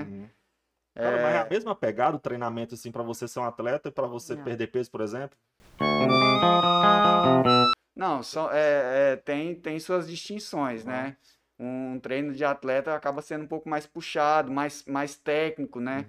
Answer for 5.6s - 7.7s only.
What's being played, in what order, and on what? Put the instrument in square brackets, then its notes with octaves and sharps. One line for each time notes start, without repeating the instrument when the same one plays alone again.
[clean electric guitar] D2 [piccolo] C#6
[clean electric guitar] C3
[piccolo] D6
[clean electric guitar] G#3
[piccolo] D#6
[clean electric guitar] F3
F3
G#3
F3
C3
[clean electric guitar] B2 [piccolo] E6